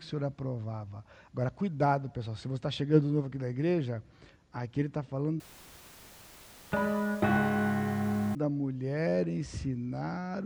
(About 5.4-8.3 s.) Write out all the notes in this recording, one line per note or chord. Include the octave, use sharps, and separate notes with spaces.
G#3 D5 B5
C#2 G#2 F#4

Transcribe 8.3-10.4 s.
da mulher ensinar